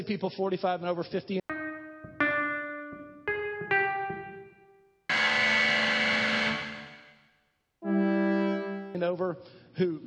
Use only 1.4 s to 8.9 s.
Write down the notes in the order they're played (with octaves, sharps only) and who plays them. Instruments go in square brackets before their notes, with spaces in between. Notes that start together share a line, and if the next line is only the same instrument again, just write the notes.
[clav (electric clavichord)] D#4
D4
G#4
G4
[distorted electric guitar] D2 B3
[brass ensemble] G3 E4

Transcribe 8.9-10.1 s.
and over, who